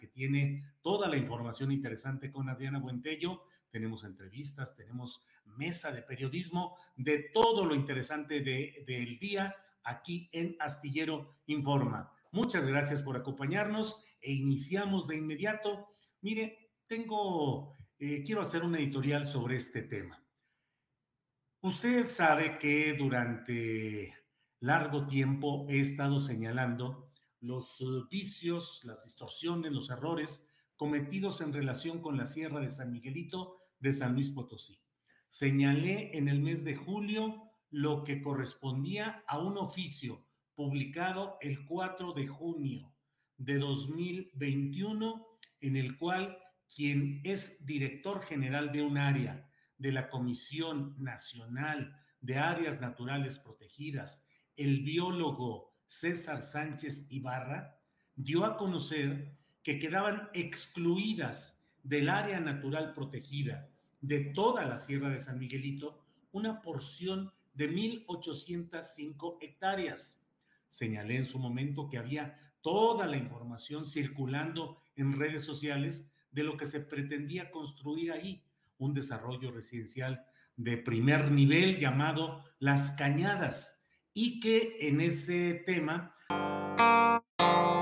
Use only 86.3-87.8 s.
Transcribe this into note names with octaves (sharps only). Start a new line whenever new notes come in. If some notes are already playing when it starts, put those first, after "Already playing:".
Already playing: G2 D3 F3
A#3
G2 D3 F3